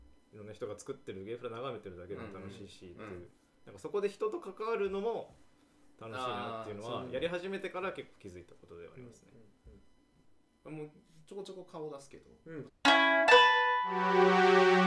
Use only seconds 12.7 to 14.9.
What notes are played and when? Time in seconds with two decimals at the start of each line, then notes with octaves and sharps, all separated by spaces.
12.85 C#4 E4
13.28 B4 A5
13.83 F#3 F#4 G4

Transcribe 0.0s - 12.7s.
ういろんな人が作ってるゲーフラ眺めてるだけでも楽しいしっていう、うん。うん。なんかそこで人と関わるのも楽しいなっていうのはやり始めてから結構気づいたことではありますね。もうちょこちょこ顔出すけど、うん。